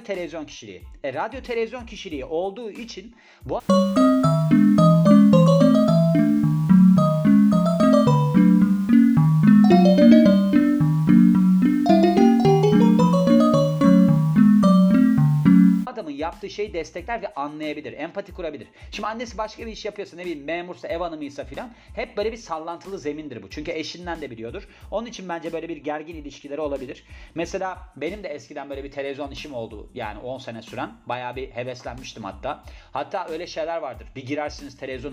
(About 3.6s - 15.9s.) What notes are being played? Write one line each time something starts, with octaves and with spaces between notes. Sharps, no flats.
G3 C#5 C#6
C4 D#5 D#6
D#3 E5 E6
G#3 B3 D4
E3 D#5 D#6
G#3 D5 D6
C#4
E3 C5 C6
C#5 C#6
A3 C4 D5 D6
D#5 D#6
E3 E5 E6
A3 D4
D#3
F#3 A3
D#3 D#5 D#6
G#3 C#4
F3 D#5 D#6
E5 E6
A3 C4 D#5 D#6
D5 D6
D3 B4 B5
F#3 A3 D4
G3
A#3 C#4
D#3
G#3 B3
F#5
F#3 F4 F5
D5
A#3 D4 D5
D#4 D#5
G3 D5
B3 D4
D#3
F#3 A#3 D4
F#3
B3 D4
F5
G3 E4 E5
F4 F5
A#3 C#4 G4 G5
F#5
D#3 G4 G5
G#4 G#5
F#3 A3 D4
A#4 A#5
F3 B4 B5
C#5 C#6
A#3 D4 C#5 C#6
D#5 D#6
D#3 C#5 C#6
F#3 A3 C#4 C#5 C#6
D#3
G#3 B3
F#3 D5 D6
A3 C4
D3
F#3 A3 C#4